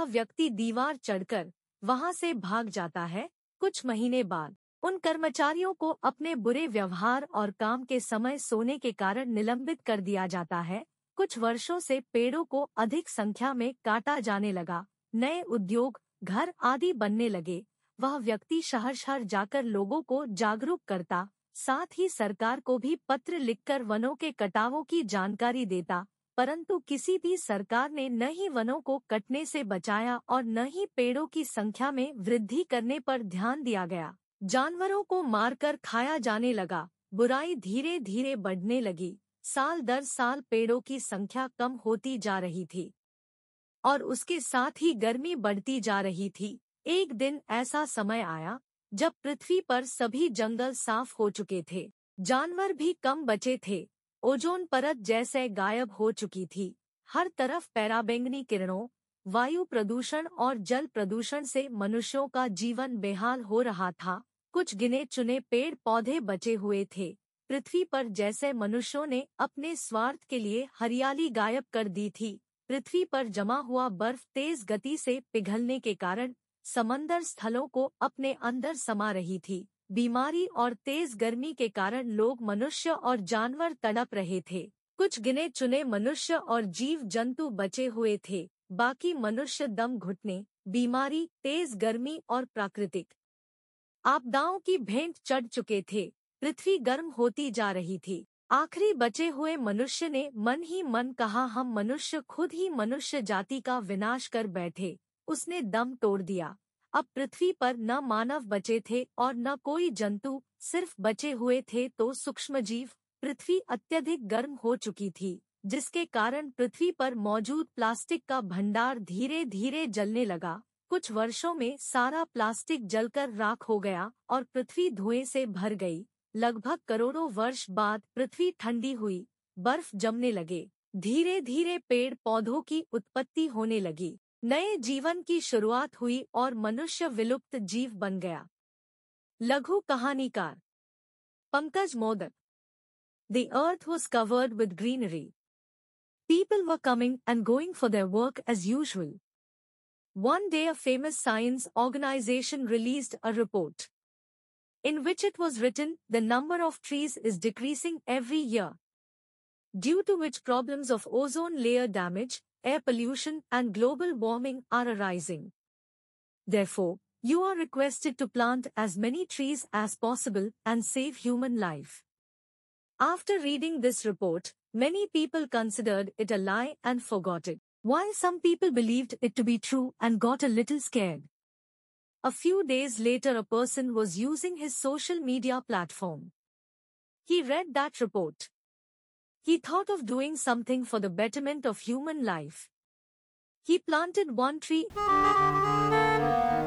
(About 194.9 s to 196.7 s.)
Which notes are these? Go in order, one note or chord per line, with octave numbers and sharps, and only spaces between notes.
G#4
D3 G4
G#4
D3 G4
G4
D3 G#4
A#3 A4
B3
D#3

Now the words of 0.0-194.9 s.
व्यक्ति दीवार चढ़कर वहाँ से भाग जाता है कुछ महीने बाद। उन कर्मचारियों को अपने बुरे व्यवहार और काम के समय सोने के कारण निलंबित कर दिया जाता है। कुछ वर्षों से पेड़ों को अधिक संख्या में काटा जाने लगा। नए उद्योग, घर आदि बनने लगे। वह व्यक्ति शहर शहर जाकर लोगों को जागरूक करता, साथ ही सरकार को भी पत्र लिखकर वनों के कटावों की जानकारी देता, परंतु किसी भी सरकार ने न ही वनों को कटने से बचाया और न ही पेड़ों की संख्या में वृद्धि करने पर ध्यान दिया गया। जानवरों को मारकर खाया जाने लगा। बुराई धीरे धीरे बढ़ने लगी। साल दर साल पेड़ों की संख्या कम होती जा रही थी और उसके साथ ही गर्मी बढ़ती जा रही थी। एक दिन ऐसा समय आया जब पृथ्वी पर सभी जंगल साफ़ हो चुके थे। जानवर भी कम बचे थे। ओजोन परत जैसे गायब हो चुकी थी। हर तरफ़ पैराबेंगनी किरणों वायु प्रदूषण और जल प्रदूषण से मनुष्यों का जीवन बेहाल हो रहा था। कुछ गिने चुने पेड़ पौधे बचे हुए थे। पृथ्वी पर जैसे मनुष्यों ने अपने स्वार्थ के लिए हरियाली गायब कर दी थी। पृथ्वी पर जमा हुआ बर्फ़ तेज गति से पिघलने के कारण समंदर स्थलों को अपने अंदर समा रही थी। बीमारी और तेज गर्मी के कारण लोग मनुष्य और जानवर तड़प रहे थे। कुछ गिने चुने मनुष्य और जीव जंतु बचे हुए थे। बाकी मनुष्य दम घुटने, बीमारी, तेज गर्मी और प्राकृतिक आपदाओं की भेंट चढ़ चुके थे। पृथ्वी गर्म होती जा रही थी। आखिरी बचे हुए मनुष्य ने मन ही मन कहा, हम मनुष्य, खुद ही मनुष्य जाति का विनाश कर बैठे। उसने दम तोड़ दिया। अब पृथ्वी पर न मानव बचे थे और न कोई जंतु सिर्फ़ बचे हुए थे तो सूक्ष्म जीव पृथ्वी अत्यधिक गर्म हो चुकी थी। जिसके कारण पृथ्वी पर मौजूद प्लास्टिक का भंडार धीरे धीरे जलने लगा। कुछ वर्षों में सारा प्लास्टिक जलकर राख हो गया और पृथ्वी धुएँ से भर गई। लगभग करोड़ों वर्ष बाद पृथ्वी ठंडी हुई, बर्फ़ जमने लगे। धीरे धीरे पेड़ पौधों की उत्पत्ति होने लगी। नए जीवन की शुरुआत हुई और मनुष्य विलुप्त जीव बन गया। लघु कहानीकार Pankaj Modak. The earth was covered with greenery People were coming and going for their work as usual. One day a famous science organization released a report in which it was written the number of trees is decreasing every year, due to which problems of ozone layer damage, air pollution and global warming are arising. Therefore, you are requested to plant as many trees as possible and save human life. After reading this report, many people considered it a lie and forgot it, while some people believed it to be true and got a little scared. A few days later a person was using his social media platform. He read that report. He thought of doing something for the betterment of human life. He planted one tree